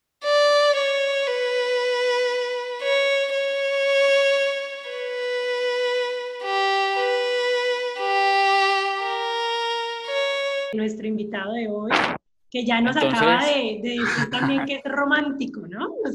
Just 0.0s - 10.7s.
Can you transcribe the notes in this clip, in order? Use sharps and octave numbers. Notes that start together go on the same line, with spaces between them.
D5
C#5
B4
C#5
C#5
B4
G4
B4
G4
A#4
C#5